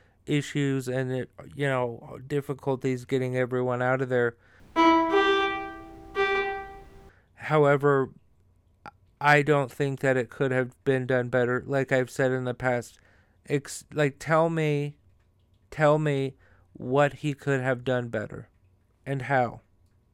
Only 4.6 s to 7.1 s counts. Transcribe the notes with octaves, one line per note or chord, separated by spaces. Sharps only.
E4
G4
G4